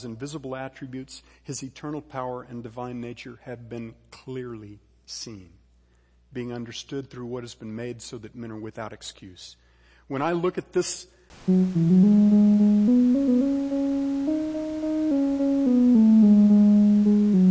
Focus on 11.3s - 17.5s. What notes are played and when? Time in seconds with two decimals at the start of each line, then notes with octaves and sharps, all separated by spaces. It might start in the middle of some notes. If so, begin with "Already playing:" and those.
11.48 F#3
11.75 E3
11.90 F#3
12.03 G#3
12.31 G#3
12.59 G#3
12.88 B3
13.15 C#4
13.28 B3
13.41 C#4
13.71 C#4
14.27 D#4
14.54 D#4
14.82 D#4
15.11 C#4
15.39 C#4
15.66 B3
15.95 A3
16.22 G#3
16.50 G#3
17.06 G#3
17.34 F#3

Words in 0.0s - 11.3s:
invisible attributes, His eternal power and divine nature have been clearly seen, being understood through what has been made so that men are without excuse. When I look at this